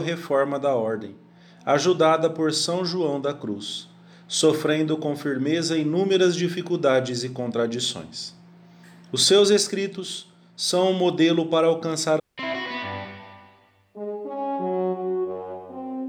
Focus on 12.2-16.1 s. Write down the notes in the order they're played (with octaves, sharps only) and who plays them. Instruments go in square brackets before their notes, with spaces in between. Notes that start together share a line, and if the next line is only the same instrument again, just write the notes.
[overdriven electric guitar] C4 E4
F#4
B3 B4
G2
[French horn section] G#3
C#4
F#3
F#4
F#2
C4